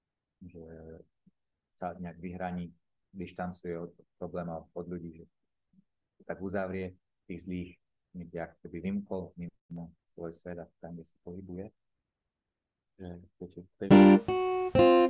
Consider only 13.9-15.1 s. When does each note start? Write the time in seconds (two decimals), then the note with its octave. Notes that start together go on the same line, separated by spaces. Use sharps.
13.91 G3 D4 F4 A#4
14.28 F#4
14.75 C4 F4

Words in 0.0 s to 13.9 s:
že sa nejak vyhraní, dištancuje od problémov, od ľudí, že tak uzavrie tých zlých, niekde ako keby vymkol mimo svoj svet a tam, kde sa pohybuje. Že, viete,